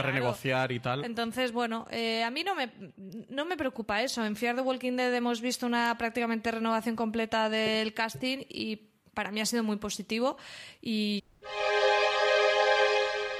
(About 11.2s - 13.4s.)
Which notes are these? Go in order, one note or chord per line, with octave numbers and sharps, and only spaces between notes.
G#4 C5 D5 D#5 G5 G#5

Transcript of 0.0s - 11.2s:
Claro. renegociar y tal. Entonces, bueno, eh, a mí no me, no me preocupa eso. En Fear the Walking Dead hemos visto una prácticamente renovación completa del casting y para mí ha sido muy positivo y